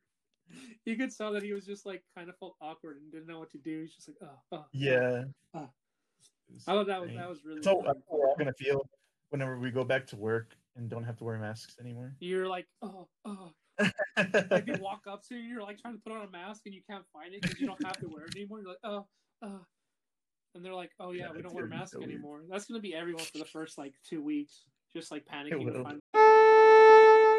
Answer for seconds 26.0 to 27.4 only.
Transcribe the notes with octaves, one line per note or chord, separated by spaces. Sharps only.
A4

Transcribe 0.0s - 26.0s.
You could tell that he was just like kind of felt awkward and didn't know what to do. He's just like, oh, oh. Yeah. Ah. It was I thought that was that was really. So funny. that's we're all gonna feel whenever we go back to work and don't have to wear masks anymore. You're like, oh, oh. Like they walk up to you, you're like trying to put on a mask and you can't find it because you don't have to wear it anymore. You're like, oh, oh. And they're like, oh yeah, Yeah, we don't wear masks so weird. anymore. That's gonna be everyone for the first like two weeks, just like panicking to find